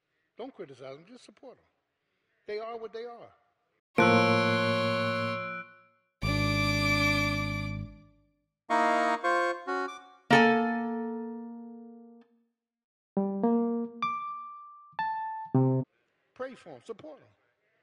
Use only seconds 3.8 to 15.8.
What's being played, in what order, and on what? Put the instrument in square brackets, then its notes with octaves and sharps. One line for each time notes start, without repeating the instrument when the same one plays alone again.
[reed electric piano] A2 A#3 [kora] F3 [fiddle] C#5 C6 [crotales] E6 F#6 D7
[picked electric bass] G#1 [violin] D4 D6
[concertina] A#3 D#4 E4 D#5 F5 C#6
F4 C5 C#6
C#4 F#4
D6
[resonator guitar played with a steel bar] A#3 A4 G#5
[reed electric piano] G3
A#3
D6
A5
C3